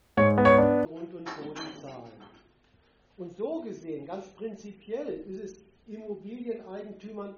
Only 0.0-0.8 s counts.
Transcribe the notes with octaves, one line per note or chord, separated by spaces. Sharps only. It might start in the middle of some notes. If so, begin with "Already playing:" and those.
G#2 C#5
B3
C#5
D4